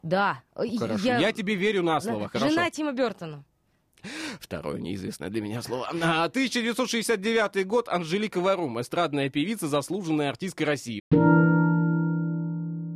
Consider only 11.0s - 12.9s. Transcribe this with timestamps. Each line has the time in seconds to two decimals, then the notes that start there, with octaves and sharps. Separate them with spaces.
11.12 E3 D4 A#4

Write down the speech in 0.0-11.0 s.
Да. Хорошо. Я... тебе верю на слово. Хорошо. Жена Тима Бертона. Второе неизвестное для меня слово. А, 1969 год. Анжелика Варум, эстрадная певица, заслуженная артистка России.